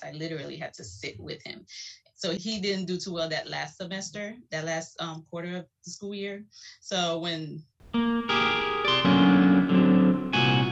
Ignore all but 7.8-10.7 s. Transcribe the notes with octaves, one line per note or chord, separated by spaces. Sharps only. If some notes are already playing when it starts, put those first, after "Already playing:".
A#3
G4 G#4 A#4
D5 C6
D3 F#3 A#3 B3 C#4
D3 F#3 C4
C2 A#2 F#4 G#5